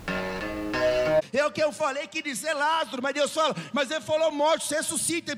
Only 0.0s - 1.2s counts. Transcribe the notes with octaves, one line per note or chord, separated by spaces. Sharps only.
F#2
G#2
B2
D#3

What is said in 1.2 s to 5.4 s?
É o que eu falei que dizer Lázaro. Mas Deus fala, mas ele falou mortos, ressuscitem.